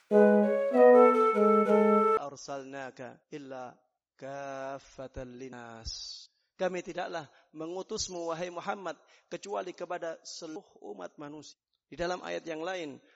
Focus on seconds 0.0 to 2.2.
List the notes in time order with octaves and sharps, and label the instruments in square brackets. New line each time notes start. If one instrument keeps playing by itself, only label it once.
[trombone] G#3 [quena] B4
[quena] C#5
[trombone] B3 [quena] D#5 E5
[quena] A4
A4
[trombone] G#3 [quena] A4 B4
[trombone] G#3 [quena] A4 B4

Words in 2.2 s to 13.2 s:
arsalnaka illa kaffatan linas." Kami tidaklah mengutusmu wahai Muhammad kecuali kepada seluruh umat manusia. Di dalam ayat yang lain